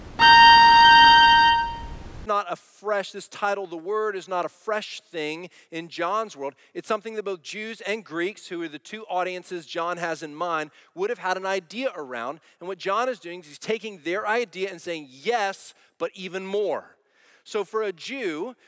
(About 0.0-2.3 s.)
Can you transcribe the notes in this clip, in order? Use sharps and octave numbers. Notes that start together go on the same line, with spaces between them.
A#5 G6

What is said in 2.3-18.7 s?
not a fresh, this title, the Word, is not a fresh thing in John's world. It's something that both Jews and Greeks, who are the two audiences John has in mind, would have had an idea around. And what John is doing is he's taking their idea and saying, yes, but even more. So for a Jew,